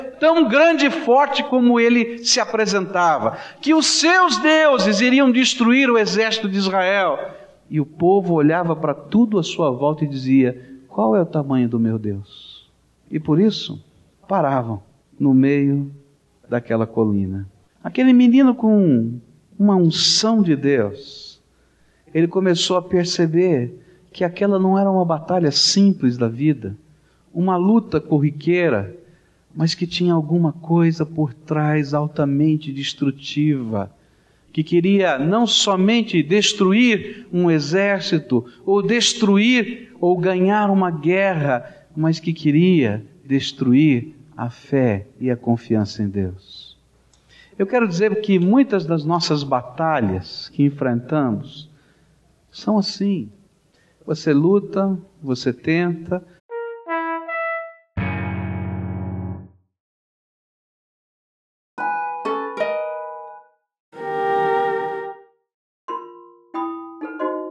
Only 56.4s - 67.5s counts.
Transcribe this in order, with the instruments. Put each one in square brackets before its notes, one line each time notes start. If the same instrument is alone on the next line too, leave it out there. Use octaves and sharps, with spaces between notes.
[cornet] A#4
E4
E5
[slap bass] F#2 A2 C#3
[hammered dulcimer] B4 G#5
[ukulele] C#4 A4
A#4 D#5
[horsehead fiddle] G4 A#4
[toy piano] F4 A#4 B5 C6
E4 G5 B5 D#6
D#4 A4 B4
D#4 F#4 C5 D#5 C6